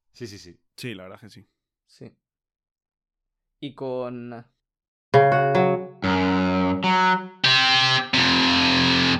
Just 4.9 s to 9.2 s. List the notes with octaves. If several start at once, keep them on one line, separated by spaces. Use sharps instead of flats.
C#3
F#4
F#3
F#2
F#3
C4 G4
F2 C3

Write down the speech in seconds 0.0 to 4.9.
Sí, sí, sí. Sí, la verdad que sí. Sí. Y con.